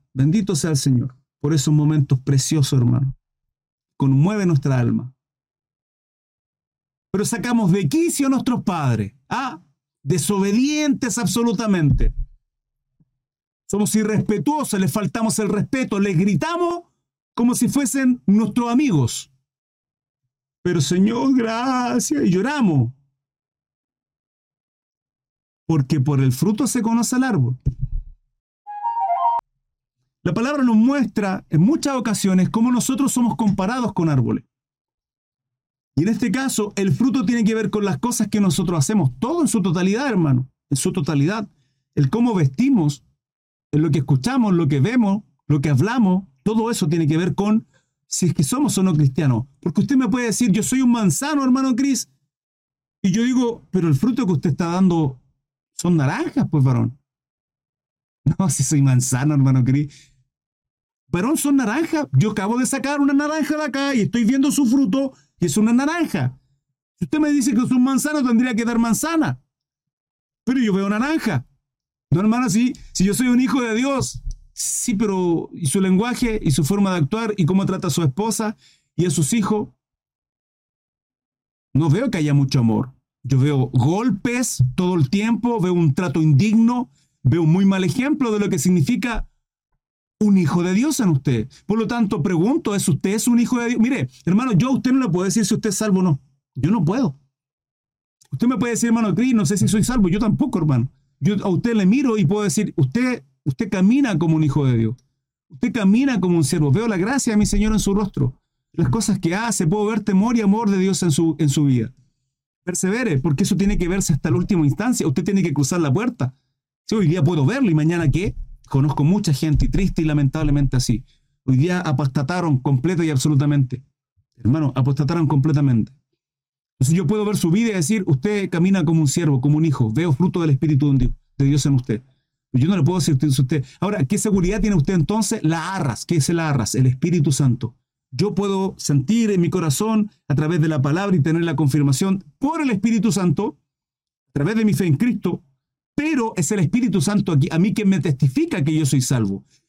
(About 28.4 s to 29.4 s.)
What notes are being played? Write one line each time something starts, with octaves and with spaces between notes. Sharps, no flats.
G#5
A#5
G5
F5
C6
A#5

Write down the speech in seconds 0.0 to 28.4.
Bendito sea el Señor por esos momentos preciosos, hermano. Conmueve nuestra alma. Pero sacamos de quicio a nuestros padres, ¿ah? Desobedientes absolutamente. Somos irrespetuosos, les faltamos el respeto, les gritamos como si fuesen nuestros amigos. Pero Señor, gracias, y lloramos. Porque por el fruto se conoce el árbol.